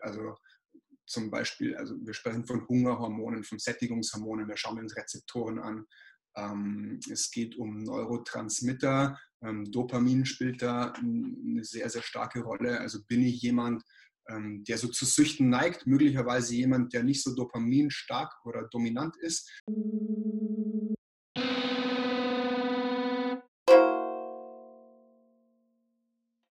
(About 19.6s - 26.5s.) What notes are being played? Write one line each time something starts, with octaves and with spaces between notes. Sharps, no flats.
G#3 A3
B3 C4
A#3 E4 F#4 C5